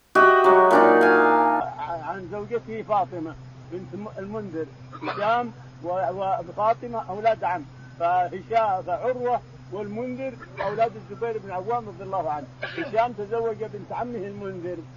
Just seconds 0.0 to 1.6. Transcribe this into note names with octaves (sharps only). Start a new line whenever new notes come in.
F#4 G4 D#5 E5
F#3 G#3
A#2 D4 D#4
F5 G#5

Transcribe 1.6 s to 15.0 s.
عن زوجته فاطمة بنت المنذر. هشام وفاطمه أولاد عم. فهشام فعروة والمنذر أولاد الزبير بن عوام رضي الله عنه. هشام تزوج بنت عمه المنذر